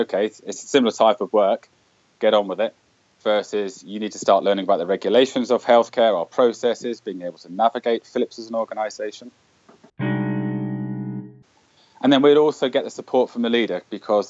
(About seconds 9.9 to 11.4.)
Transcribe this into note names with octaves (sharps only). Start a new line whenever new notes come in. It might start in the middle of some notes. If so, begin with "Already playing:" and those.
C3 G3 G#3 D4 D#4 F#4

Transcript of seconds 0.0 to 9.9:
okay, it's a similar type of work, get on with it, versus you need to start learning about the regulations of healthcare, our processes, being able to navigate Philips as an organization.